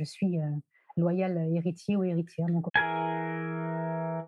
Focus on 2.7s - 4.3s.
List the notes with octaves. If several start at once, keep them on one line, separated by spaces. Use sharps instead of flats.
E3 G#4 A#4 G#5